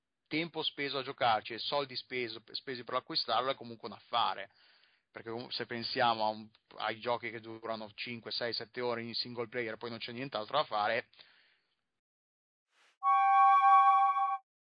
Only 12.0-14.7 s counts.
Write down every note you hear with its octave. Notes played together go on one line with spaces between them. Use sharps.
G5 C#6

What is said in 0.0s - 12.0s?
tempo speso a giocarci e soldi speso, spesi per acquistarlo è comunque un affare perché se pensiamo un, ai giochi che durano 5, 6, 7 ore in single player e poi non c'è nient'altro da fare,